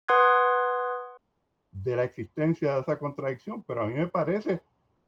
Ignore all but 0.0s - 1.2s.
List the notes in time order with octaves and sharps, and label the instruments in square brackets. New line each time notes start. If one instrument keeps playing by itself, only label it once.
[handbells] B4 F#5 C6 D#6 F#6 G#6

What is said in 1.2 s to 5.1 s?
de la existencia de esa contradicción, pero a mí me parece